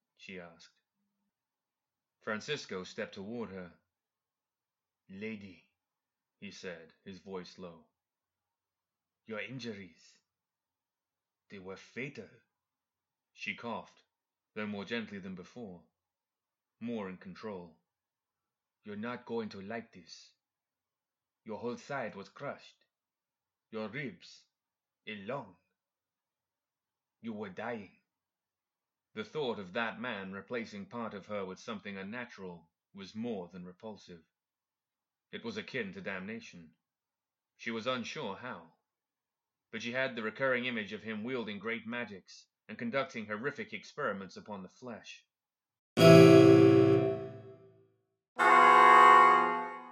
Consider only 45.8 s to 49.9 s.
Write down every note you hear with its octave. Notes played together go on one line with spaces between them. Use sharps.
A1 C3 E3 E5 G#5
F3 B3 F#4 G#4